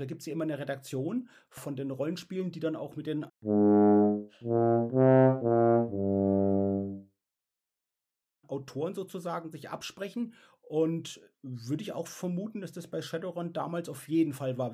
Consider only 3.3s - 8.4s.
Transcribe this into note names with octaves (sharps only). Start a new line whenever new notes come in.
G#2
A#2
C3
A#2
G2